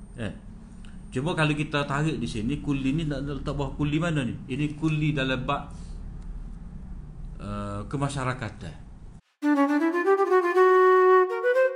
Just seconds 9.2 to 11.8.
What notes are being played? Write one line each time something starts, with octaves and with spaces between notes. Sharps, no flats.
D4
C#4
D4
E4
F4
G4
G4
F4
F#4
F4
F#4
A#4
B4
C5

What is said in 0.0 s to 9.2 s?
Eh. Cuba kalau kita tarik di sini kulli ni nak letak bawah kulli mana ni? Ini kulli dalam bab uh, kemasyarakatan.